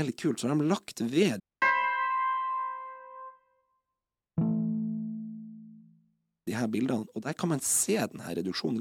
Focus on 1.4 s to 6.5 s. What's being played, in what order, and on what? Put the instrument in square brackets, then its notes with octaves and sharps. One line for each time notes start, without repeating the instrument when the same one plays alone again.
[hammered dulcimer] C5 B5
[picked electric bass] E3 A3